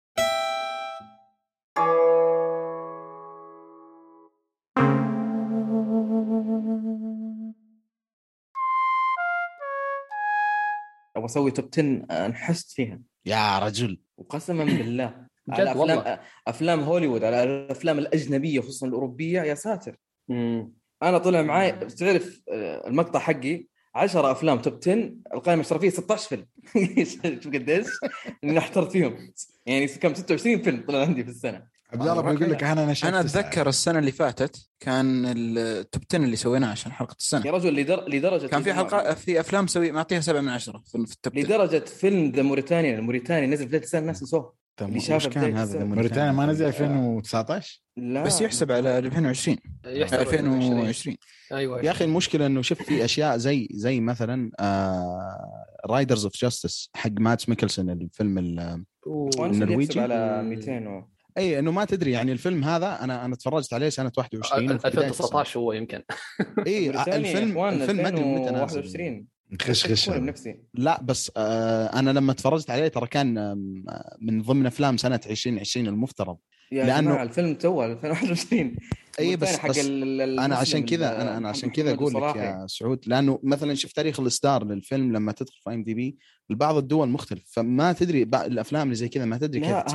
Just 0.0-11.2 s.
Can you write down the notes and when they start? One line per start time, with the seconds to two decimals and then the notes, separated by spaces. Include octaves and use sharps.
0.18 E5 G5
1.76 E3 G#4 C#5 D6
4.77 C#3 A3 A#3 C4
8.58 C6
9.17 F5
9.61 C#5
10.13 G#5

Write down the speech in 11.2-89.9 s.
أبغى أسوي توب 10 انحست فيها. يا رجل. وقسما بالله. جد على والله. افلام أفلام هوليوود على الأفلام الأجنبية خصوصا الأوروبية يا ساتر. مم. أنا طلع معي تعرف آه، المقطع حقي 10 أفلام توب 10 القائمة الاشتراكيه 16 فيلم. شوف قديش. إني أحترت فيهم. يعني كم 26 فيلم طلع عندي في السنة. عبد الله بيقول لك أنا نشأت أنا تسعة. أتذكر السنة اللي فاتت كان ال top 10 اللي سويناه عشان حلقة السنة. يا رجل لدر... لدرجة كان في حلقة في أفلام سوي معطيها سبعة من عشرة في في ال top 10 لدرجة فيلم The Mauritanian الموريتاني نزل في بدايه السنة الناس نسوه. اللي شافه كان هذا. موريتانيا ما نزل 2019 لا. بس يحسب على 2020 يحسب 2020 أيوه. يا أخي المشكلة إنه شفت في أشياء زي زي مثلا Riders of Justice حق ماتس ميكلسون الفيلم النرويجي؟ على 200 و... اي إنه ما تدري يعني الفيلم هذا أنا أنا تفرجت عليه سنة 21 وفي بداية 2019 هو يمكن. اي الفيلم الفيلم ما أدري متى نازل. 2021 خش خش. أذكر بنفسي لا بس آه أنا لما تفرجت عليه ترى كان آه، من ضمن أفلام سنة 2020 المفترض. يا لأنه- جماعة الفيلم تو 2021 اي بس, حق بس أنا عشان كذا أنا أنا عشان كذا أقول لك. يا سعود لأنه مثلا شوف تاريخ الاصدار للفيلم لما تدخل في IMDb بعض الدول مختلف فما تدري الأفلام اللي زي كذا ما تدري كيف.